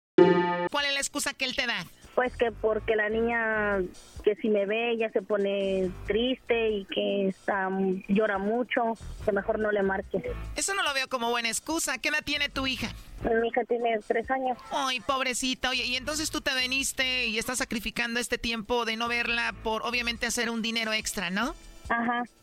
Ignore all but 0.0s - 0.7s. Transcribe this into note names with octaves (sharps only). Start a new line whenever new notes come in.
F3